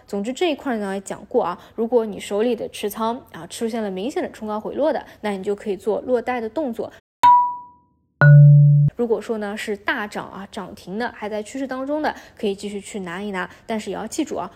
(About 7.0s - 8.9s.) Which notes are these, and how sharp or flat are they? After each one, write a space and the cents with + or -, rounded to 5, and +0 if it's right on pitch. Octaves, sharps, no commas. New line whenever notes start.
B5 -15
D3 -20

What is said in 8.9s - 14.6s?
如果说呢是大涨啊涨停的，还在趋势当中的，可以继续去拿一拿，但是也要记住啊。